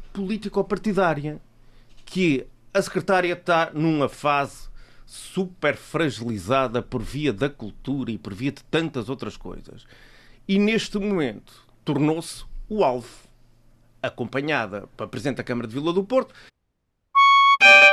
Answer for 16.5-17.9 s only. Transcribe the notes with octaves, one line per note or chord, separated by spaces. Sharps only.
C#6
D5 G5 D#7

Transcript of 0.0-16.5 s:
político-partidária que a secretária está numa fase super fragilizada por via da cultura e por via de tantas outras coisas. E neste momento tornou-se o alvo, acompanhada para Presidente da Câmara de Vila do Porto,